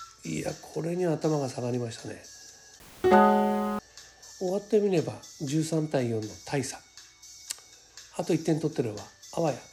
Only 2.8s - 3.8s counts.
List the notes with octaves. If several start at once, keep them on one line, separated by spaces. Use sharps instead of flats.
F#4
G#3 G#4 C#5 F#5 A5 D#6 F#6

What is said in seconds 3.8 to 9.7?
終わってみれば13対4の大差。あと1点取ってれば あわや